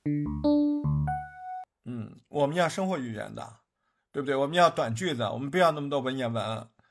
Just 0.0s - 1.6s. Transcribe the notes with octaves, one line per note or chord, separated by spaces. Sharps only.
D3
D2
D4
D2
F#5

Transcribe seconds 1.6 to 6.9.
嗯，我们要生活语言的，对不对？我们要短句子，我们不要那么多文言文，